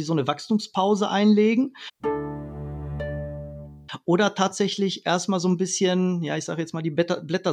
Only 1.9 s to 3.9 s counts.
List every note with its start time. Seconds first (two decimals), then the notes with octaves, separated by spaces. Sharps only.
2.03 D2 D3 D4 E4 A4
3.00 D5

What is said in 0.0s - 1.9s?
so eine Wachstumspause einlegen